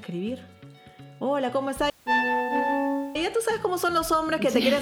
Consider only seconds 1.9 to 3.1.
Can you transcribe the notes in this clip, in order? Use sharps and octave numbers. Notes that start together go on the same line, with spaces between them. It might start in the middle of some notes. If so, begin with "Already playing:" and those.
B3 A5
C#4 A5